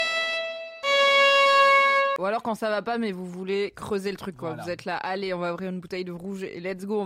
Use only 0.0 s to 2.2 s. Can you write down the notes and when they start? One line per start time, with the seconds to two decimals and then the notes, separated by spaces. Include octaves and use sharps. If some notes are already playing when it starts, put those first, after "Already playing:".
Already playing: E5
0.84 C#5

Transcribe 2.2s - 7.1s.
Ou alors quand ça va pas, mais vous voulez creuser le truc, quoi. Voilà. Vous êtes là, allez, on va ouvrir une bouteille de rouge et let's go, on